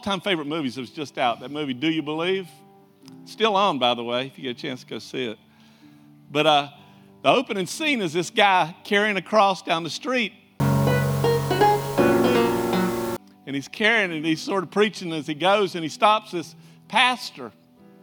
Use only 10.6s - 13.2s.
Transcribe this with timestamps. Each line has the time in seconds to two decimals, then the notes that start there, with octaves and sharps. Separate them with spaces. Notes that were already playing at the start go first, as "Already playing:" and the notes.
Already playing: F#1 F#2 C#3 G#3
10.87 B4
11.24 A#4
11.50 F#4
11.61 G#4
11.98 A#1 A#2 F#3 B3 C#4
12.24 B3
12.35 A#3
12.73 F#3